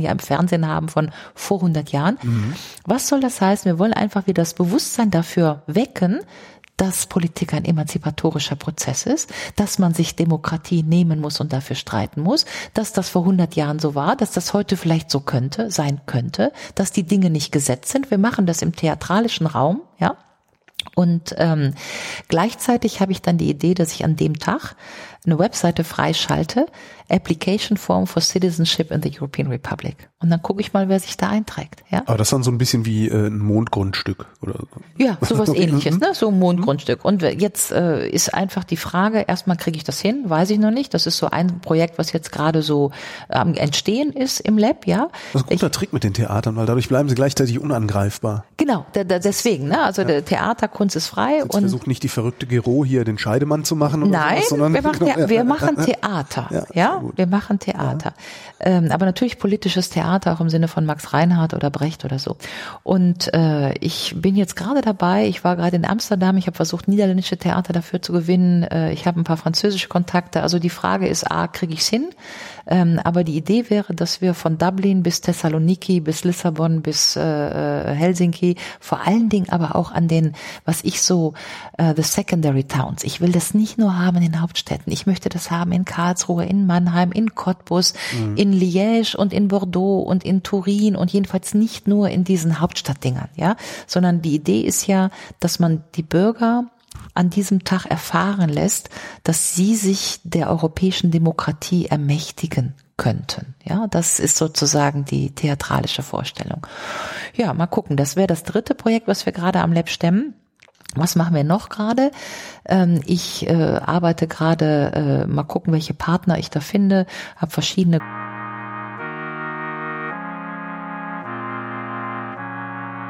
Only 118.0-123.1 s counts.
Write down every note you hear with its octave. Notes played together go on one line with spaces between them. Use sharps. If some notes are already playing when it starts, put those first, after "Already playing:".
Already playing: A#2 G#3 D#4
D#3 A#3 D#4 F#4 A#4
F3 G#3 C#4
A#2 G#3 C4 F4
A#2 F#3 C#4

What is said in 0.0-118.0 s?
ja im Fernsehen haben von vor 100 Jahren. Was soll das heißen? Wir wollen einfach wieder das Bewusstsein dafür wecken, dass Politik ein emanzipatorischer Prozess ist, dass man sich Demokratie nehmen muss und dafür streiten muss, dass das vor 100 Jahren so war, dass das heute vielleicht so könnte, sein könnte, dass die Dinge nicht gesetzt sind. Wir machen das im theatralischen Raum, ja. Und ähm, gleichzeitig habe ich dann die Idee, dass ich an dem Tag eine Webseite freischalte, Application Form for Citizenship in the European Republic. Und dann gucke ich mal, wer sich da einträgt. Ja? Aber das ist dann so ein bisschen wie äh, ein Mondgrundstück oder Ja, sowas ähnliches, ne? So ein Mondgrundstück. Und jetzt äh, ist einfach die Frage, erstmal kriege ich das hin, weiß ich noch nicht. Das ist so ein Projekt, was jetzt gerade so am ähm, Entstehen ist im Lab, ja. Das ist ein guter ich, Trick mit den Theatern, weil dadurch bleiben sie gleichzeitig unangreifbar. Genau, da, da, deswegen, ne? Also ja. der Theaterkunst ist frei. Jetzt und versucht nicht die verrückte Gero hier den Scheidemann zu machen Nein, sowas, sondern wir machen, ja, wir machen Theater. Ja, ja? wir machen Theater. Ja. Ähm, aber natürlich politisches Theater auch im Sinne von Max Reinhardt oder Brecht oder so. Und äh, ich bin jetzt gerade dabei, ich war gerade in Amsterdam, ich habe versucht, niederländische Theater dafür zu gewinnen. Äh, ich habe ein paar französische Kontakte. Also die Frage ist, A, kriege ich's hin? Ähm, aber die Idee wäre, dass wir von Dublin bis Thessaloniki, bis Lissabon, bis äh, äh, Helsinki, vor allen Dingen aber auch an den, was ich so, äh, the secondary towns. Ich will das nicht nur haben in den Hauptstädten. Ich möchte das haben in Karlsruhe, in Mannheim, in Cottbus, mhm. in Liège und in Bordeaux und in Turin und jedenfalls nicht nur in diesen Hauptstadtdingern, ja, sondern die Idee ist ja, dass man die Bürger an diesem Tag erfahren lässt, dass sie sich der europäischen Demokratie ermächtigen könnten. Ja, das ist sozusagen die theatralische Vorstellung. Ja, mal gucken. Das wäre das dritte Projekt, was wir gerade am Lab stemmen. Was machen wir noch gerade? Ähm, ich äh, arbeite gerade, äh, mal gucken, welche Partner ich da finde, habe verschiedene